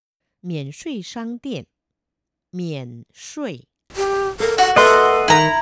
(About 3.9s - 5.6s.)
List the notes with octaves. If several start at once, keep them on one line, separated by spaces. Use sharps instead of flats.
G4
A4 A#4
F#4 F#5
A#3 A4 B4 D#5 E5 F#5 C6
D#3 D#4 E4 A#5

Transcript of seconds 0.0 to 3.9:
免税商店，免税